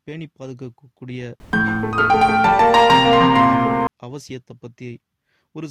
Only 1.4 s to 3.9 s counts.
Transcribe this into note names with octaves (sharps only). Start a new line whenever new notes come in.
A2 G6
A2
A3
D#6
A3 F6
G5
A3
G5
A3
G3 A5
A#3 A5
A#3 A#5
C3 A#5
A#3
C6
C3
A#2 C6
A#2
A3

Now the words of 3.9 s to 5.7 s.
அவசியத்தை பற்றி ஒரு